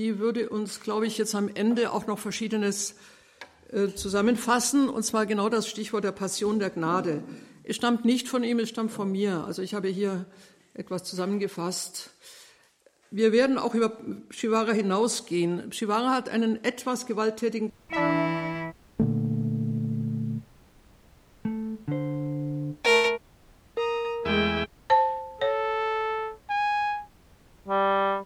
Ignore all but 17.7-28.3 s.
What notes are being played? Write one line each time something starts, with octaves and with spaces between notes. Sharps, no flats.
E3 D4 E4 E5
A#2 D3 A3
A3
D3 C5
A3 A#4
A#4 A#5 D#6
E2 G#3 A3 E5 G5 G#5
C5 A5
A4 C#5
G#5
G3